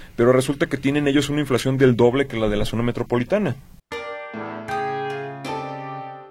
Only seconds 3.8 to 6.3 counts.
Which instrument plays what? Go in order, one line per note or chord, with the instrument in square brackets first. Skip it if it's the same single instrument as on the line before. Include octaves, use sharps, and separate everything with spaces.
[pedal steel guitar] D4 G4 [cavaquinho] A#4 D5
[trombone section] E2 [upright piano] A2
[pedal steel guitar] C#3 G6 [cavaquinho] G4 D#6 [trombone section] G#4
[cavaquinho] F4
[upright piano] C4 A4 [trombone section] D4 G4 [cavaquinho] D5 D#5 A5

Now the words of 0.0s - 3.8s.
pero resulta que tienen ellos una inflación del doble que la de la zona metropolitana.